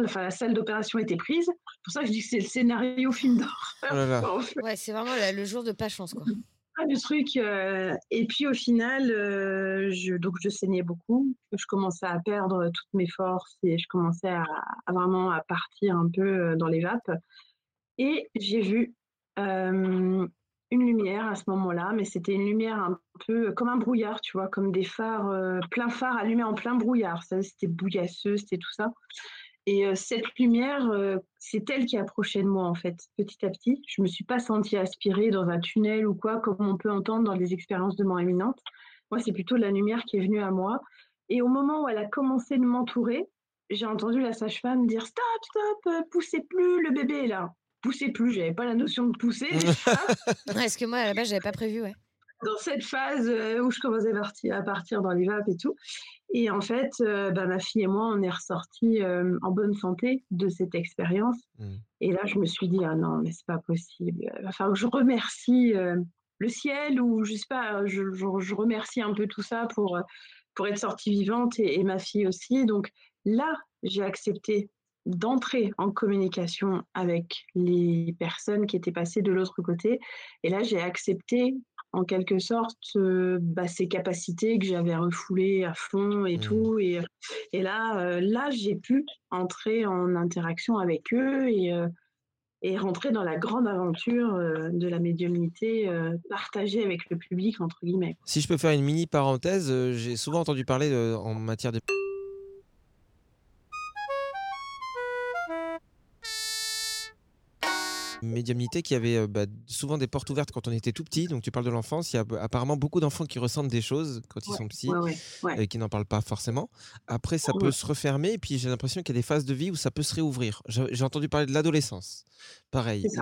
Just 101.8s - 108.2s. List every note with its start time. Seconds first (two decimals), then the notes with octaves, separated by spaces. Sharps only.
101.88 G4 E7
103.73 D#6
103.96 G#5
104.09 C#5
104.34 G5
104.52 C#6
104.81 C6
104.96 B4
105.34 F5
105.49 E4
106.25 A4
107.63 D#3 A#3 F#4